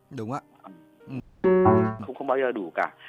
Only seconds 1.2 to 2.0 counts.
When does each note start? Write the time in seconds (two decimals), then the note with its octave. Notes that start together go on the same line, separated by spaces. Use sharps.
1.44 F#3
1.65 A2